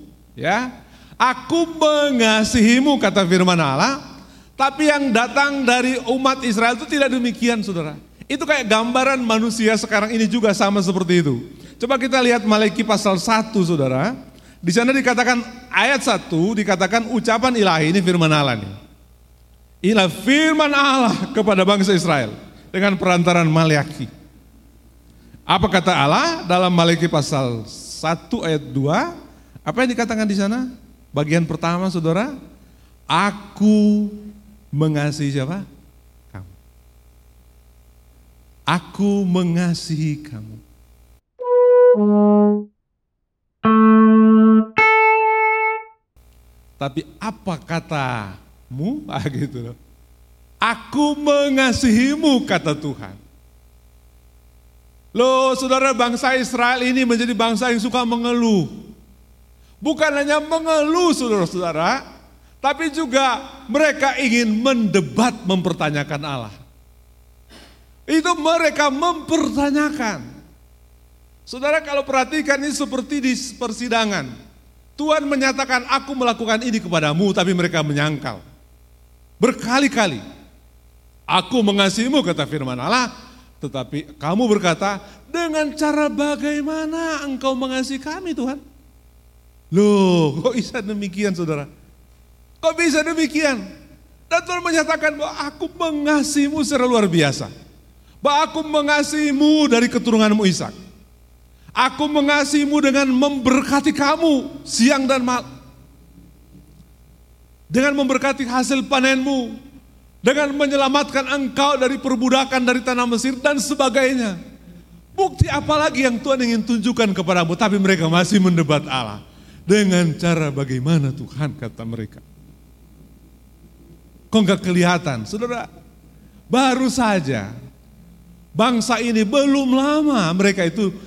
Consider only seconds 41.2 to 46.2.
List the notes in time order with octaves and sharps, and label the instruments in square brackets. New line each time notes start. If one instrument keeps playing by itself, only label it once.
[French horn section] B4
G#3
[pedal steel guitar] A3
A4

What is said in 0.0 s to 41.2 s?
ya, aku mengasihimu, kata firman Allah, tapi yang datang dari umat Israel itu tidak demikian, saudara. Itu kayak gambaran manusia sekarang ini juga sama seperti itu. Coba kita lihat Maliki pasal 1 saudara. Di sana dikatakan ayat 1 dikatakan ucapan ilahi ini firman Allah nih. Inilah firman Allah kepada bangsa Israel dengan perantaran Malaki. Apa kata Allah dalam Maliki pasal 1 ayat 2? Apa yang dikatakan di sana? Bagian pertama saudara, aku mengasihi siapa? Kamu. Aku mengasihi kamu.